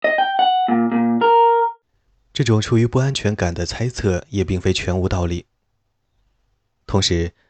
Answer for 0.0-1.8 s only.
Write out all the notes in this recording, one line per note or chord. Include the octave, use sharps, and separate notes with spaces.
D#5
G5
F#5
A#2
A#2
A#4